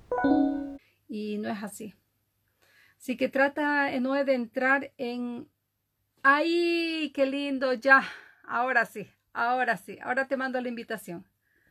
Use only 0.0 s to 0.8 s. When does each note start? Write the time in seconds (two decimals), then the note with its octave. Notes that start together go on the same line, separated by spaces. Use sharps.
0.12 B4
0.18 F#5
0.24 C#4
0.31 D#4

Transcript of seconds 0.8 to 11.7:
y no es así. Así que trata, Enoe, de entrar en... ¡Ay, qué lindo! Ya, ahora sí, ahora sí, ahora te mando la invitación.